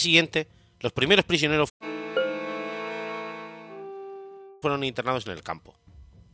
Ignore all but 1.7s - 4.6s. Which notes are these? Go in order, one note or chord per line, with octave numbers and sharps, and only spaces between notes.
E3 A3 D#4 A4
G#3 D#4 C5
A#4
G4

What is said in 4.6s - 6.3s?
fueron internados en el campo.